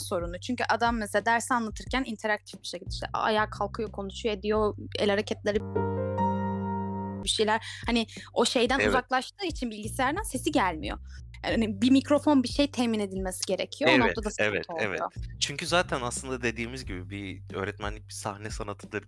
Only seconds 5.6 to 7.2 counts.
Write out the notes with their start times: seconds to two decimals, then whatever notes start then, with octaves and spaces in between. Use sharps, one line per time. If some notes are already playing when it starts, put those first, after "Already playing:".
Already playing: G2 G3 A#4
5.75 G2 A#4
5.97 C5
6.18 G3 A#5